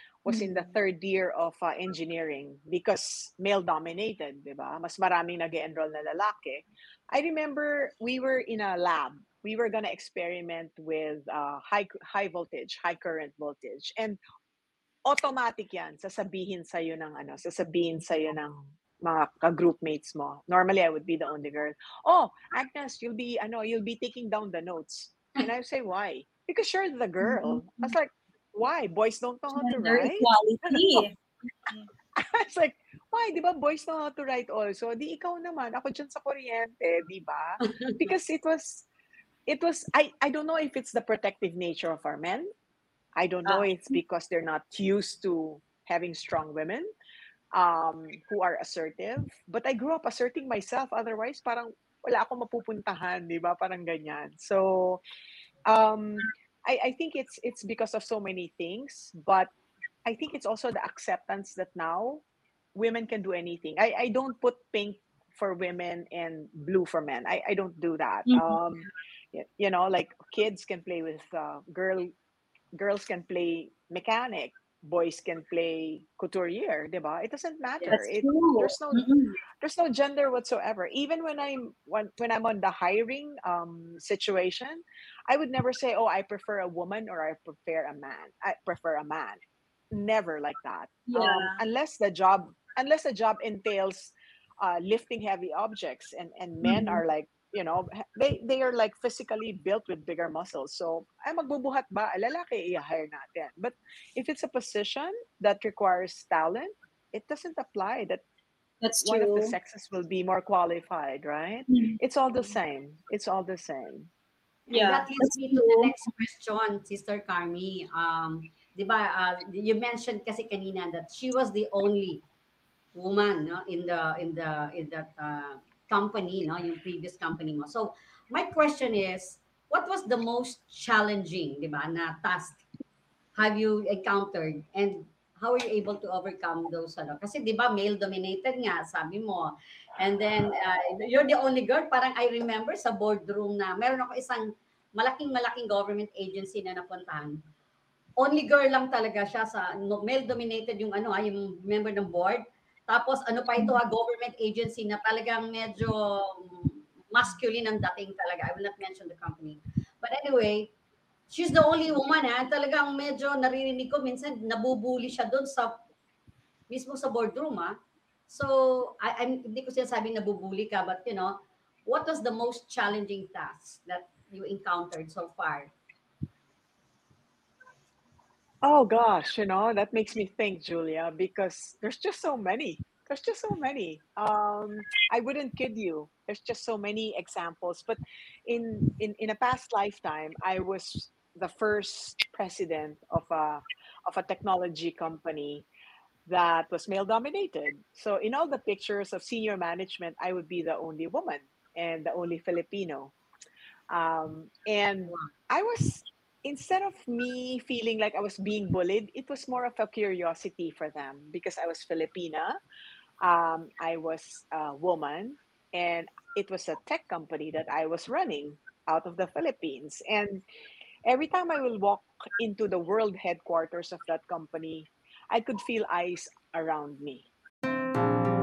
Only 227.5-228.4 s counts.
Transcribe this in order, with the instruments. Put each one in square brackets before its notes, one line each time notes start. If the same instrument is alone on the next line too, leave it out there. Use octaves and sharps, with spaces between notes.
[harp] C4
A#1
G3